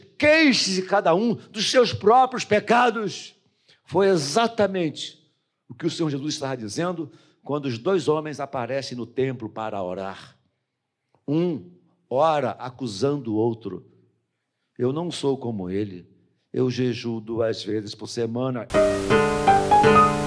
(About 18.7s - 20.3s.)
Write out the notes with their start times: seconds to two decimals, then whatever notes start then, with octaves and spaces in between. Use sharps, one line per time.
18.74 G2 D#5
19.10 D3 G#3
19.47 G2 G5
19.71 G#5
19.83 D3 G#3
19.95 D#6